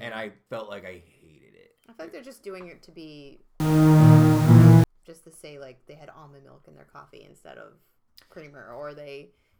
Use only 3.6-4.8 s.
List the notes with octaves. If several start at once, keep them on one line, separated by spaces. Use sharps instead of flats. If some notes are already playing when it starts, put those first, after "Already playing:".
Already playing: D#3
A#2
A#2 E3